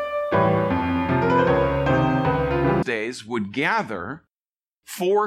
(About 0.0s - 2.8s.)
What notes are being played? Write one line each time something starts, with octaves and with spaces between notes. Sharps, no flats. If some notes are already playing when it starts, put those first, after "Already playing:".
Already playing: D5
A2 E3 G3 C#5
F2
C3 F3
A#4
B4
C5
C#2 C#5
C3 D#3 C5
C#2 B4
F4
C#3 E3 G3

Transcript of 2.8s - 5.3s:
days, would gather for